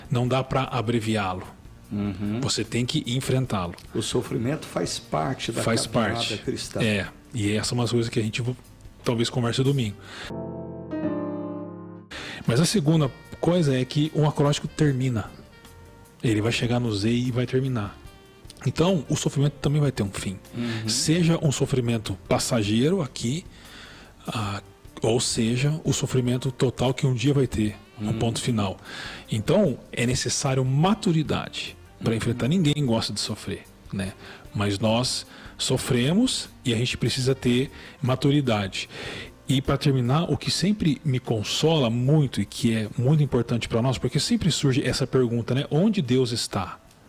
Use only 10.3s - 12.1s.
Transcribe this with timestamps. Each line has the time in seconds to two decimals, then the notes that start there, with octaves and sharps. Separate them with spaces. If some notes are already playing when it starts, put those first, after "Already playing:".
Already playing: F2 C3 E3 A3
10.91 D#4
11.03 G#2 F3 G#3 D4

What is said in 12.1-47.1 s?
Mas a segunda coisa é que um acróstico termina. Ele vai chegar no Z e vai terminar. Então, o sofrimento também vai ter um fim. Uhum. Seja um sofrimento passageiro aqui, ah, ou seja, o sofrimento total que um dia vai ter, no uhum. ponto final. Então, é necessário maturidade para uhum. enfrentar. Ninguém gosta de sofrer, né? Mas nós sofremos e a gente precisa ter maturidade. E para terminar, o que sempre me consola muito e que é muito importante para nós, porque sempre surge essa pergunta, né? Onde Deus está?